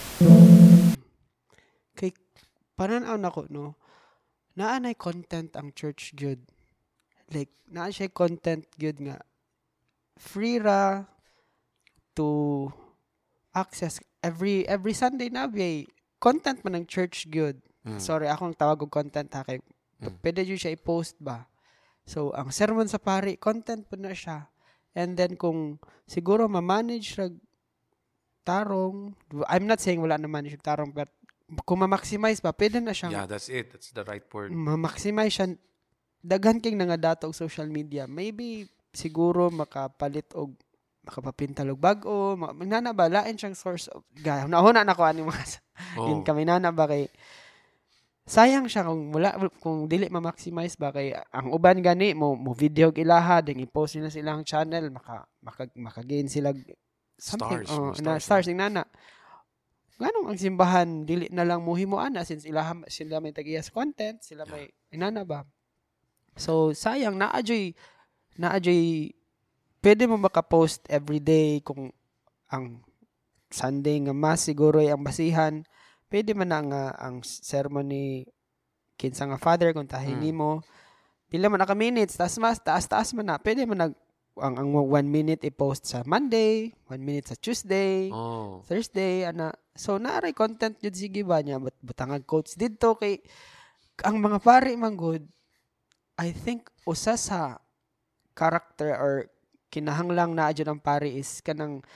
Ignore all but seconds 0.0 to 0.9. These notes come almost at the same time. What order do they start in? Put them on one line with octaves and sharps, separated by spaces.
F3 E3 A3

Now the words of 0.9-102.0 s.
Mm. kay pananaw nako no? Naa nay content ang church good like naa siya content good nga free ra to access every every Sunday na bay content man ng church good. Mm. Sorry, akong tawag og content ha kay mm. pwede jud siya i-post ba. So, ang sermon sa pari, content po na siya. And then, kung siguro ma-manage rag tarong, I'm not saying wala na manage tarong, but kung ma-maximize ba, pwede na siyang... Yeah, that's it. That's the right word. Ma-maximize siya. Daghan king nga dato og social media. Maybe siguro makapalit og makapapintal og bag-o nana ba? Lain siyang source of gaya nahuna na ko ani mga oh. yun kami nana ba kay sayang siya kung wala kung dili ma-maximize ba kay ang uban gani mo mo video ilaha ding i-post nila silang channel maka maka, maka-gain sila something. Stars, oh, na stars ning nana. Nganong ang simbahan dili na lang muhimo ana since ilaha sila may tagiyas content sila may inana ba so sayang na ajoy na ajay pwede mo maka-post every day kung ang Sunday nga mas siguro ay ang basihan pwede man na nga ang ceremony kinsa nga father kung tahin mm. mo pila man na ka minutes taas mas taas taas man na pwede man nag ang ang one minute i-post sa Monday, one minute sa Tuesday, oh. Thursday, ana. So, naaray content jud sige ba niya, but butangag quotes dito kay ang mga pari man good, I think usa sa character or kinahanglang na adyo ang pari is kanang